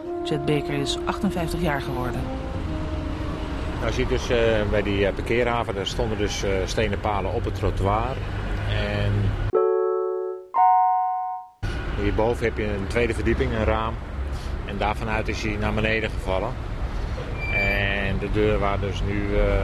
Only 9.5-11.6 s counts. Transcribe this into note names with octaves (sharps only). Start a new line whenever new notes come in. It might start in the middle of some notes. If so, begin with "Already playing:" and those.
F#4 A4 C#5
F#5 A#5 C6